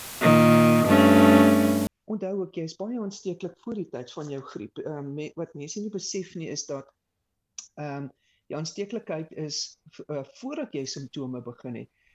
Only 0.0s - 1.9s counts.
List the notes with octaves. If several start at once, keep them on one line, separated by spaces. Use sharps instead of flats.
A#2 D#3
G2 A3 C#4